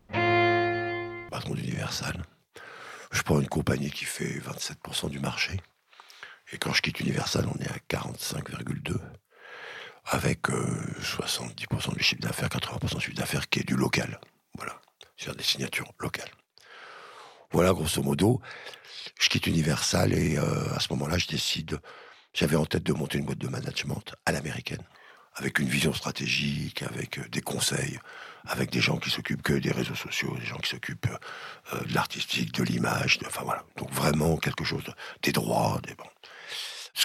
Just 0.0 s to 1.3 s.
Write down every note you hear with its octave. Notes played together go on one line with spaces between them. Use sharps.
A2 F4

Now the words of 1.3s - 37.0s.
patron d'Universal. Je prends une compagnie qui fait 27% du marché. Et quand je quitte Universal, on est à 45,2 avec 70% euh, du chiffre d'affaires, 80% du chiffre d'affaires qui est du local. Voilà, sur des signatures locales. Voilà, grosso modo, je quitte Universal et euh, à ce moment-là, je décide, j'avais en tête de monter une boîte de management à l'américaine, avec une vision stratégique, avec euh, des conseils, avec des gens qui s'occupent que des réseaux sociaux, des gens qui s'occupent de l'artistique, de l'image, enfin voilà. Donc vraiment quelque chose, des droits, des ce